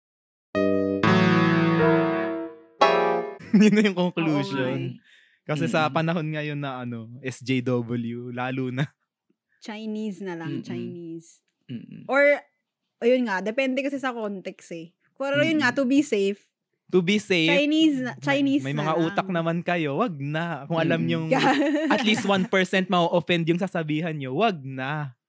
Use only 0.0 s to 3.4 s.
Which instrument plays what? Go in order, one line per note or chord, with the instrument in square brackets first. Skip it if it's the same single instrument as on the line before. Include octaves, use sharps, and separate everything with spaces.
[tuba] G2 [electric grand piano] D#5
[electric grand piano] A2 F#3 [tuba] E3
[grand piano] E4 A#4
[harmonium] F3 A#3 G#4 [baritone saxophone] G3 [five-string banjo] C#5 E5 [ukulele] G#5